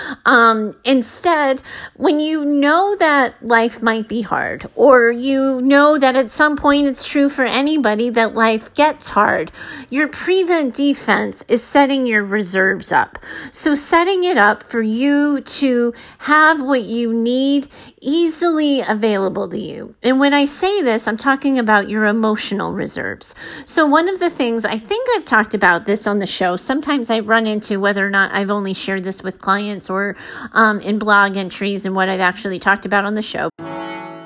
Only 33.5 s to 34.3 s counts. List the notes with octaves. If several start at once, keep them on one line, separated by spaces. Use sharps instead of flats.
E3 F#3 A3 C#4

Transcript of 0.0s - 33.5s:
Um, instead, when you know that life might be hard or you know that at some point it's true for anybody that life gets hard. Your prevent defense is setting your reserves up. So, setting it up for you to have what you need easily available to you. And when I say this, I'm talking about your emotional reserves. So, one of the things I think I've talked about this on the show, sometimes I run into whether or not I've only shared this with clients or um, in blog entries and what I've actually talked about on the show.